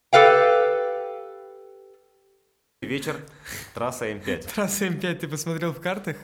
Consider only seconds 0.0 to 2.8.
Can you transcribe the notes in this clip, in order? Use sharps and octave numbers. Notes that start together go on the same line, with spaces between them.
G4 A4 B4 F5 G5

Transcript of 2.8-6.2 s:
Вечер. Трасса М5. Трасса М5 ты посмотрел в картах?